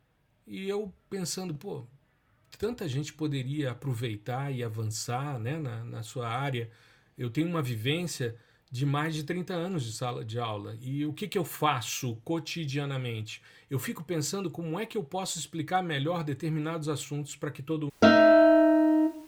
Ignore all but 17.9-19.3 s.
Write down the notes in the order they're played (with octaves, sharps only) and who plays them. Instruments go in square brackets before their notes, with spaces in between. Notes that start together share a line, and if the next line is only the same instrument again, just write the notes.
[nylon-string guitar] D#4 E5 F5